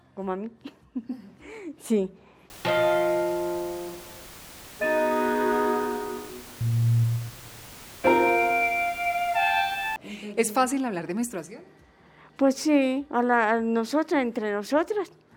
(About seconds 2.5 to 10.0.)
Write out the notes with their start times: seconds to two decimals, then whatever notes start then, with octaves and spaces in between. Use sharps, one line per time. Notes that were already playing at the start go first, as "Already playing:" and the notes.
2.65 F3 D#5 F5
4.81 B3 D#4 F#4 G#4 D#5 A6 D#7
6.61 A#2
8.04 C4 F4 A#4 F5 D7
9.35 G5 A5